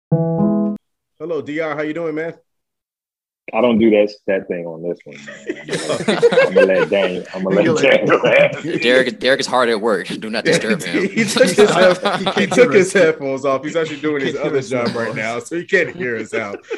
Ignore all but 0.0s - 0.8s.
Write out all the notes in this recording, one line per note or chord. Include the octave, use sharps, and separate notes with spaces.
E3
G#3 B3 E4